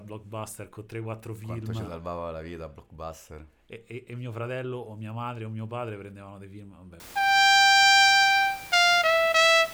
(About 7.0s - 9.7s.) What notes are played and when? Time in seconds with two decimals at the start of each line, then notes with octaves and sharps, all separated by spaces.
7.17 G5
8.72 F5
9.03 E5
9.34 E5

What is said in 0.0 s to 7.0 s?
Blockbuster con 3-4 quanto film. ci salvava la vita Blockbuster. E, e- e mio fratello o mia madre o mio padre prendevano dei film, vabbè,